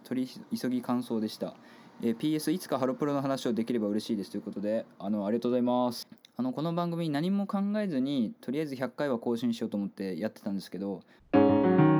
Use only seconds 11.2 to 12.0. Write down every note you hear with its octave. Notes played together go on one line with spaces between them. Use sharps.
G#2 C#4
G#2
F#3
D#3